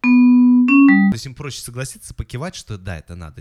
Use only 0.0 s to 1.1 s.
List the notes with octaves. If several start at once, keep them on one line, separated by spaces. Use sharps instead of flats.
B3
C#4
G3